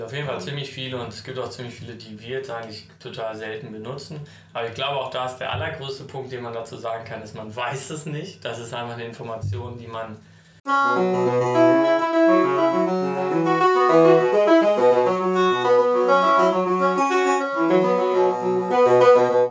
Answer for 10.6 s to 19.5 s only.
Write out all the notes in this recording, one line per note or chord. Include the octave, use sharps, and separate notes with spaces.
C#4
B2
F#3
B2
B2
B2
E4
C#3
E4
E4
E4
F#3
C#3
E4
F#3
F#3
C#3
F#3
E3
F#4
F#4
B3
E3
F#4
B2
G#3
E4
G#3
B2
B2
F#3
F#3
F#4
B2
B3
B3
F#3
C#4
E4
F#3
F#3
F#3
C#4
C#4
F#4
C#4
C#4
E3
F#3
B3
F#3
B2
B2
F#3
B2
B3
B2
B3
B2
B2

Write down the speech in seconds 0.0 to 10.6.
Auf jeden Fall ziemlich viele und es gibt auch ziemlich viele, die wir jetzt eigentlich total selten benutzen. Aber ich glaube auch da ist der allergrößte Punkt, den man dazu sagen kann, ist, man weiß es nicht. Das ist einfach eine Information, die man